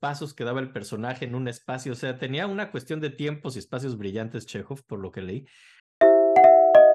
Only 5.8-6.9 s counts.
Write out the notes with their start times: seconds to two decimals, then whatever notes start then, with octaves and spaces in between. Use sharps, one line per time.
6.01 E4 G4 C5 E5
6.36 F#5
6.44 E5
6.75 D#5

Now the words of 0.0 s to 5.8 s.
pasos que daba el personaje en un espacio, o sea, tenía una cuestión de tiempos y espacios brillantes Chekhov, por lo que leí,